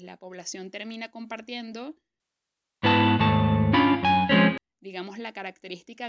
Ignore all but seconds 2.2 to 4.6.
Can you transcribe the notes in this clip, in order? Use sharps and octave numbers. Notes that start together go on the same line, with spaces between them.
G#2 B3 E4 B4 A5
D#2 G#2 A3 A5
C#4 D4 F4 B5
F#2 G#5
F3 G#3 C4 C#4